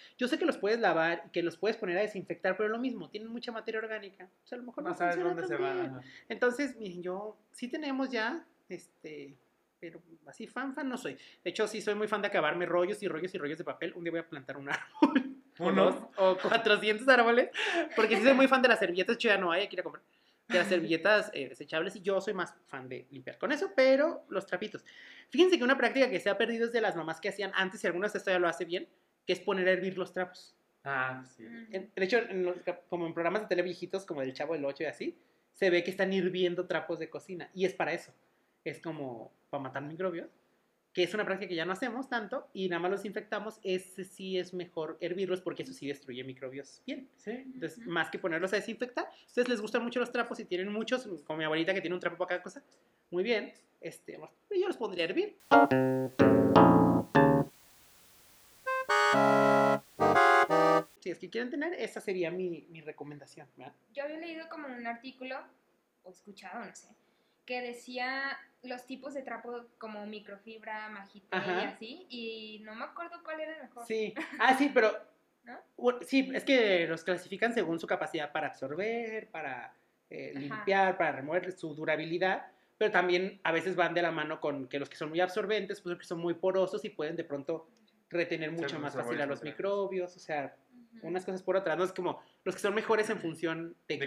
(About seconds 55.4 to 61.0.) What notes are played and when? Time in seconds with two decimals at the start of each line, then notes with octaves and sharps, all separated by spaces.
55.51 C#4 D4 A#4 F5
55.71 C3
56.19 F#2 A2 C3
56.56 A#1 F2 A3 C#4 D#4 E4
57.15 D#2 C#3 A5
58.67 C5
58.89 G#4 D5 A#5 C#6 F#6 G6
59.14 C#3 G#3 C#4 E5
60.00 G2 D3 A#3 D#4 G4
60.15 F4 G4 G#4 C#5 F5 F#5
60.50 E3 D#4 G4 D5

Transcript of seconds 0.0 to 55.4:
Yo sé que los puedes lavar y que los puedes poner a desinfectar, pero lo mismo, tienen mucha materia orgánica. O sea, a lo mejor no, No sabes dónde se van. Entonces, miren, yo sí tenemos ya, este, pero así fan, fan no soy. De hecho, sí soy muy fan de acabarme rollos y rollos y rollos de papel. Un día voy a plantar un árbol. o Uno. dos, o 400 árboles. Porque sí soy muy fan de las servilletas, yo ya no hay, hay que ir a comprar. De las servilletas eh, desechables y yo soy más fan de limpiar con eso, pero los trapitos. Fíjense que una práctica que se ha perdido es de las mamás que hacían antes, y algunas de esto ya lo hace bien, que es poner a hervir los trapos. Ah, sí. En- de hecho, en los cap- como en programas de tele viejitos, como del Chavo del 8 y así, se ve que están hirviendo trapos de cocina. Y es para eso. Es como para matar microbios. Que es una práctica que ya no hacemos tanto y nada más los infectamos. Ese sí es mejor hervirlos porque eso sí destruye microbios bien. Sí. Entonces, más que ponerlos a desinfectar, ustedes les gustan mucho los trapos y tienen muchos, como mi abuelita que tiene un trapo para cada cosa. Muy bien. Este, yo los pondría a hervir.